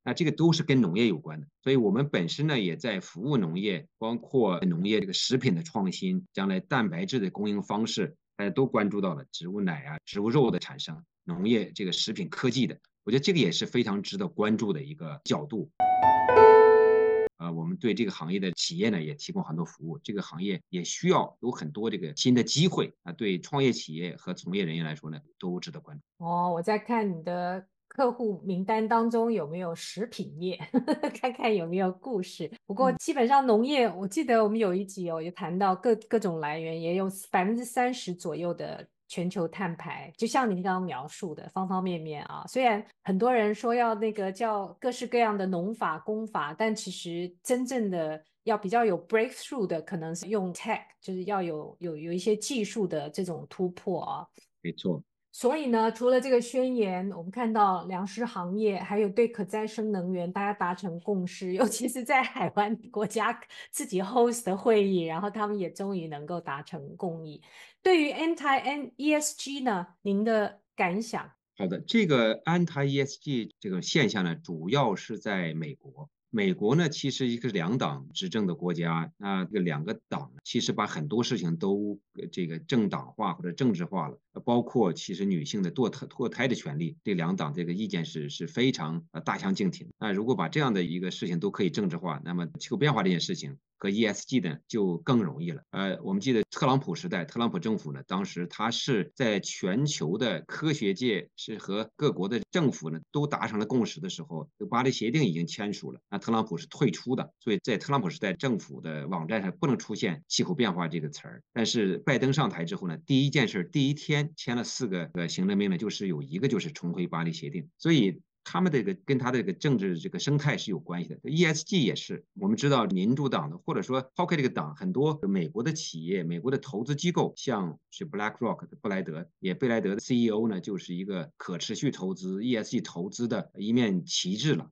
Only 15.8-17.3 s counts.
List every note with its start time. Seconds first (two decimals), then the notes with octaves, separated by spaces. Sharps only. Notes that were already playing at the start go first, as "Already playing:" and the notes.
Already playing: F#5
16.02 A5
16.29 B4
16.36 A4